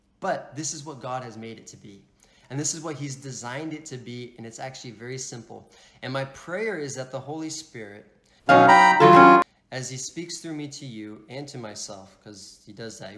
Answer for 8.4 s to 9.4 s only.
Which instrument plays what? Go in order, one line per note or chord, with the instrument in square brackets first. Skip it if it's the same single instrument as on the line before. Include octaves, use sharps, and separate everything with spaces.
[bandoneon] B2 C#4 [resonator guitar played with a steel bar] F#3 D#4 F5
[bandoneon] G5 A#5 B5
[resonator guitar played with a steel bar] E3 F#3 A4 [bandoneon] F4
[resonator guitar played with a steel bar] F#3 G3 C#4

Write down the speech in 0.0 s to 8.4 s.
But this is what God has made it to be. And this is what He's designed it to be. And it's actually very simple. And my prayer is that the Holy Spirit,